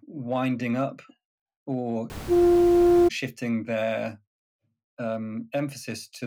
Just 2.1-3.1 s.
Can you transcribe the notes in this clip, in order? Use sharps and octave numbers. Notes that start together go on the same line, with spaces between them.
F4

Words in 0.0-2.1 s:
winding up or